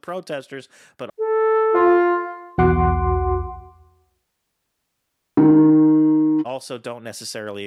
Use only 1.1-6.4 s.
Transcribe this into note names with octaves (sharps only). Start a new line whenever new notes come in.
A4
F4
B1 E2 F#4 F#5 C6 D6
D#3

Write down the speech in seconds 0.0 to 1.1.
protesters, but